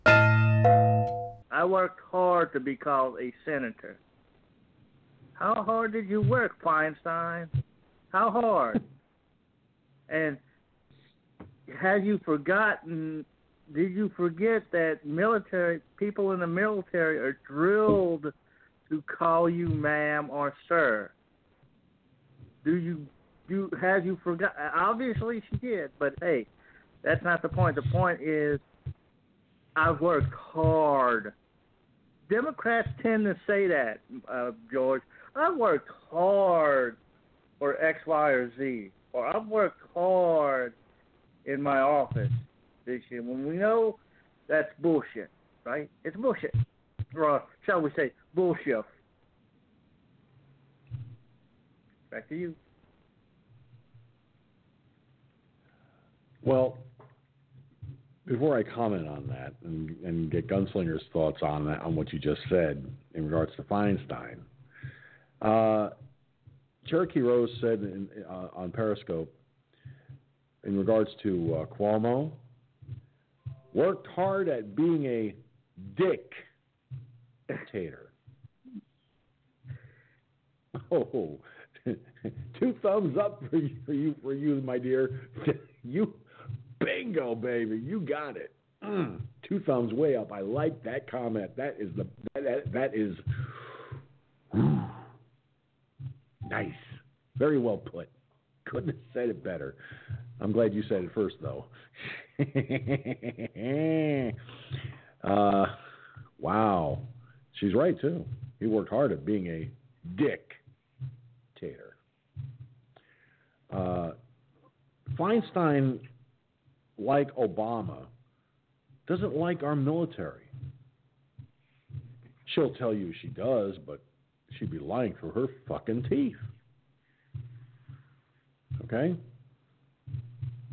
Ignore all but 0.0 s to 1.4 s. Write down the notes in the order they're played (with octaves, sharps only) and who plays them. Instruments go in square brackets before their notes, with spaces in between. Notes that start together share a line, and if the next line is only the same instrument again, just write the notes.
[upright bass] A2 [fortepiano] D#5 A5 [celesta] F6 C7 D#7
[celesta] B4 F5